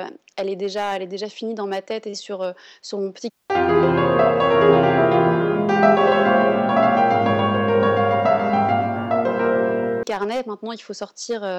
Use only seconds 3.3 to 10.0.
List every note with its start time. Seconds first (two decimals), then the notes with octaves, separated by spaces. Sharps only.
3.50 G4
3.55 F2 F4
3.68 E3 G#4
3.83 C3 C5
3.97 A#3 C#5
4.12 A#3
4.19 E5
4.26 A#3
4.40 F2 C#5
4.50 E3 A#4
4.61 G#4
4.69 C3 F4
4.82 C3 G4
4.98 A#3 E4
5.11 E3 F4
5.26 A#2
5.40 G#3
5.55 G#3
5.69 G#3 G4
5.83 G#3 E5
5.97 G#3 C#5
6.07 C5
6.11 G#3 C#5
6.25 A#2 F5
6.40 G#3 G5
6.55 A#2
6.68 A#2 C#5
6.76 E5
6.83 A#2 F5
6.97 A#3 G5
7.11 G#2 F5
7.26 G#2 C#5
7.39 G3 C#5
7.54 A#3 C5
7.68 G#2 A#4
7.82 G#2 C#5
7.97 G#2 F5
8.10 G3 F5
8.25 G#2 E5
8.39 G#2 F5
8.53 G#2 G5
8.68 A#2 F5
8.82 A#2
8.96 A#2
9.11 A#3 E5
9.25 G3 C5
9.39 A#2 A#4
9.54 A#2
9.69 A#3
9.82 A#3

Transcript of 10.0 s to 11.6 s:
carnet. Maintenant, il faut sortir